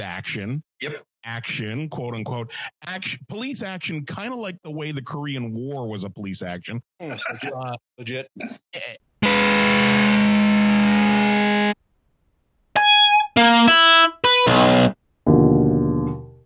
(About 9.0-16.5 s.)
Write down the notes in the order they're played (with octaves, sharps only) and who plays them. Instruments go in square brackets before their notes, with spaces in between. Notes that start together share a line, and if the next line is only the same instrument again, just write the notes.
[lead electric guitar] G#3 B4
[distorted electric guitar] G#5
A#3
E4
B4
B1
[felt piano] D#2 B2 D3 F3